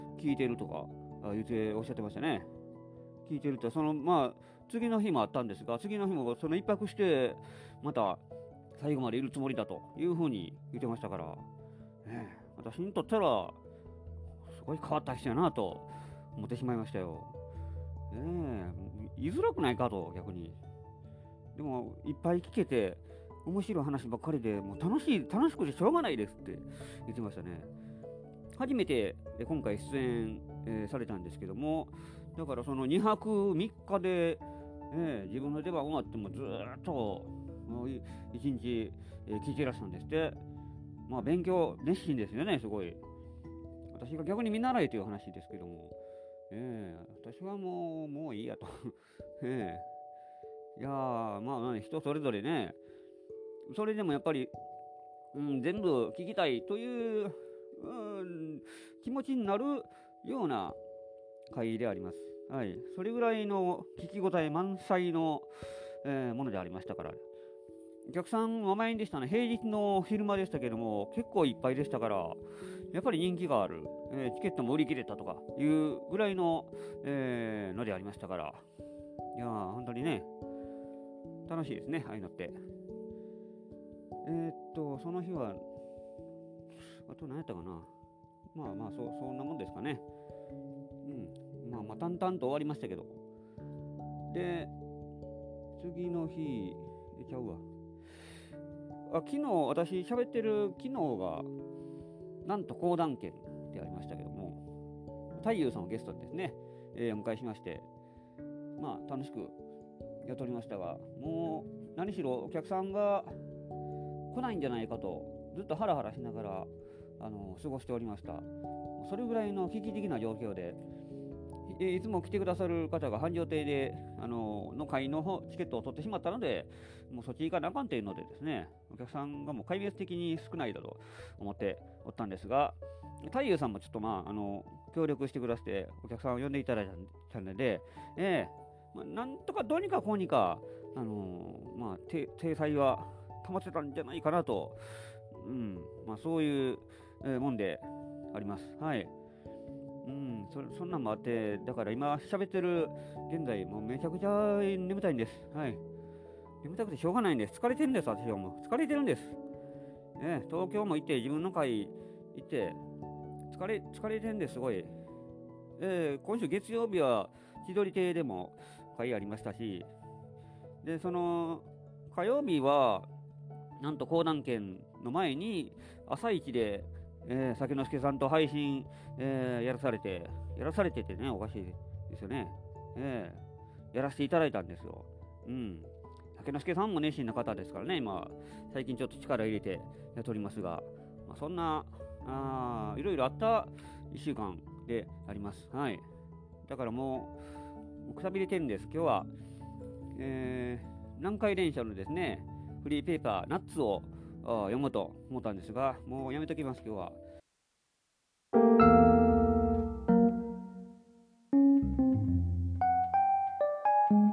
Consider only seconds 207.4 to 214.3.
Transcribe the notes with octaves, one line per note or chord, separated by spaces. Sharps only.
A3 A#3 G4
B1 E2 F5 E6
C2
F#3 A#3 A#4
C#4
C2
C4
G#2
F2
F#5
G5
D5
G#5
G#3